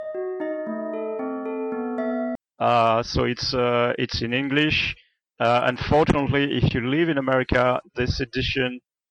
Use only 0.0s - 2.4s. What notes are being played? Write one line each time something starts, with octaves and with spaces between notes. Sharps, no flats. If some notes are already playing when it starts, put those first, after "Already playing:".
Already playing: D#5
F#4
D#4 D#5
A3
A4
C4
A4
B3
B3 E5